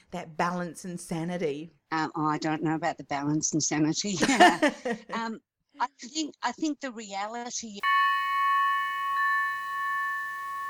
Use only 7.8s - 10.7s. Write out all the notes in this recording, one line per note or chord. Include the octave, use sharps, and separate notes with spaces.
C#6 A6 A#6 C#7 F#7
A6